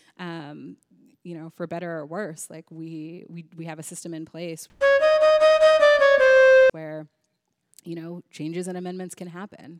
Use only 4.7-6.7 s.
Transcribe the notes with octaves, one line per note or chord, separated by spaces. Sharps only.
C#5
D#5
D#5
D#5
D#5
D5
C#5
C5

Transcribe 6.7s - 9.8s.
where, you know, changes and amendments can happen.